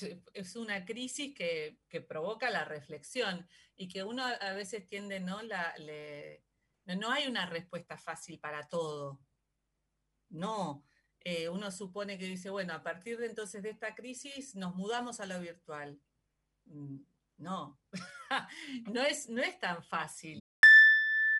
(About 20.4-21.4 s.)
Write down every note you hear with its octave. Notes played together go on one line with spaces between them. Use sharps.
A6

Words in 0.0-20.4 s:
es, una crisis que, que, provoca la reflexión y que uno a veces tiende, ¿no? La, no hay una respuesta fácil para todo. No, eh, uno supone que dice, bueno, a partir de entonces de esta crisis nos mudamos a lo virtual. Mm, no, no, es, no es tan fácil.